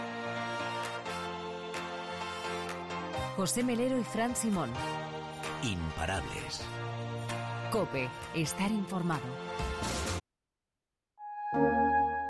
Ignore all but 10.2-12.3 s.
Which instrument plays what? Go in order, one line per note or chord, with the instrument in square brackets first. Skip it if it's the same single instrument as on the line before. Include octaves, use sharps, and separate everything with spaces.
[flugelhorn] G#5
[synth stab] D#2 A#3 C#4